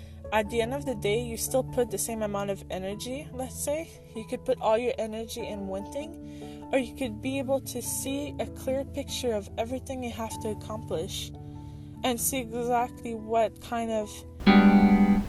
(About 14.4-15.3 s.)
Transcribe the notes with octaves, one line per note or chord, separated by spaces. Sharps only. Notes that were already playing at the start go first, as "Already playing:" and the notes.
G3 G#3 B3 D4 F#4 G4